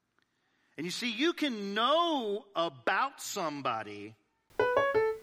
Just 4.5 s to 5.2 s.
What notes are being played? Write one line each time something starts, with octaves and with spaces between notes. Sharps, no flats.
B4
C#5
A4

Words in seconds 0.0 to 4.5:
And you see, you can know about somebody